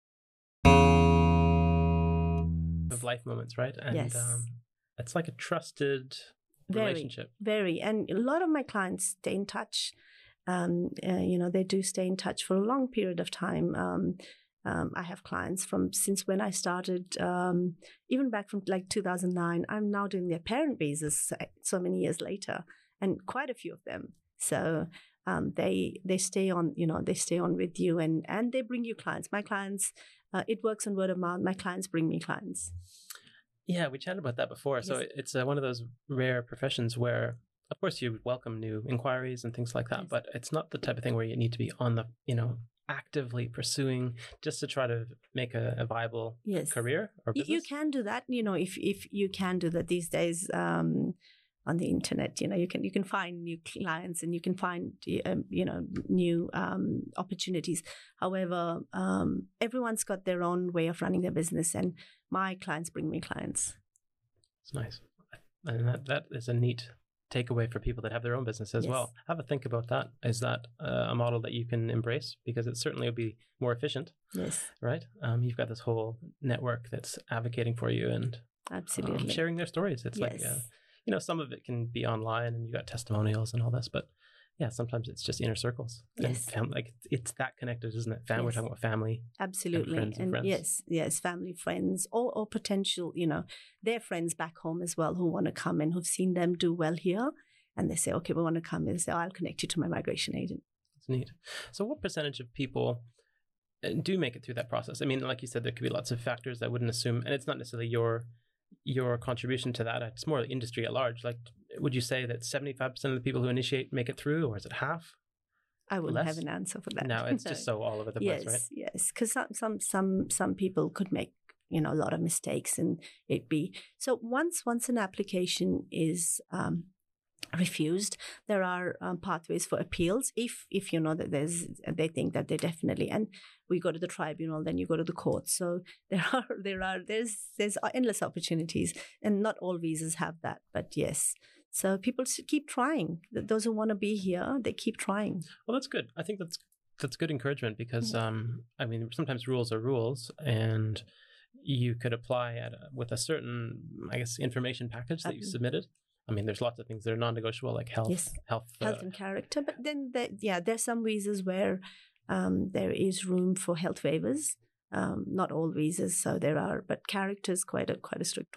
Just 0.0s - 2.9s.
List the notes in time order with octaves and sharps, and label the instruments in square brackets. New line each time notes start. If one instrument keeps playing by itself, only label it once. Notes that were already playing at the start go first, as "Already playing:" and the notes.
[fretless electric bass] E2 [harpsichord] C#3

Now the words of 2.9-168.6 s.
of life moments, right? And Yes. um, it's like a trusted Very. relationship. Very, and a lot of my clients stay in touch. Um, uh, you know, they do stay in touch for a long period of time. Um, um, I have clients from since when I started, um, even back from like 2009. I'm now doing their parent visas so- so many years later, and quite a few of them. So um, they they stay on, you know, they stay on with you, and and they bring you clients. My clients, uh, it works on word of mouth. My clients bring me clients. Yeah, we chatted about that before. So Yes. it's uh, one of those rare professions where, of course, you welcome new inquiries and things like that, Yes. but it's not the type of thing where you need to be on the, you know, actively pursuing just to try to make a, a viable Yes, career or You- business. You can do that, you know, if if you can do that these days um, on the internet. You know, you can you can find new clients and you can find um, you know new um, opportunities. However, um, everyone's got their own way of running their business, and my clients bring me clients. It's nice. And that, that is a neat takeaway for people that have their own business as Yes. well. Have a think about that. Is that uh, a model that you can embrace? Because it certainly would be more efficient, Yes, right? Um, you've got this whole network that's advocating for you and um, absolutely. sharing their stories. It's like, uh, Yes. You know, some of it can be online and you got testimonials and all this, but yeah, sometimes it's just inner circles. And Yes. fam- like it's that connected, isn't it? Fam- We're talking about family. Absolutely, friends of friends. yes, yes, family, friends, or or potential, you know, their friends back home as well who want to come and who've seen them do well here, and they say, okay, we want to come, and they say, oh, I'll connect you to my migration agent. It's neat. So, what percentage of people uh, do make it through that process? I mean, like you said, there could be lots of factors. I wouldn't assume, and it's not necessarily your your contribution to that. It's more the industry at large. Like, would you say that seventy five percent of the people who initiate make it through, or is it half? I wouldn't Less? have an answer for that. No, it's just so all over the yes, place, right? yes, because some some some some people could make you know a lot of mistakes and it be so once once an application is um, refused there are um, pathways for appeals if if you know that there's they think that they definitely and we go to the tribunal then you go to the court so there are there are there's there's endless opportunities and not all visas have that but yes so people should keep trying those who want to be here they keep trying Well, that's good. I think that's that's good encouragement because, Yeah. um, I mean, sometimes rules are rules, and you could apply at a, with a certain, I guess, information package that you submitted. I mean, there's lots of things that are non-negotiable, like health, Yes. health, health uh, and character. But then, there, yeah, there's some visas where um, there is room for health waivers. Um, not all visas, so there are, but character is quite a quite a strict